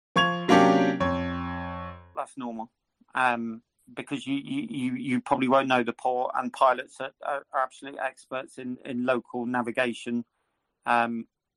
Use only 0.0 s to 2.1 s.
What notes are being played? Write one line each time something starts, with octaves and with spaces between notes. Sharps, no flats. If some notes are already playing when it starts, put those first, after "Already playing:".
F3 C#6 G#6 F7
C3 F#3 A#3 C#4 D4 G4
F2 C#5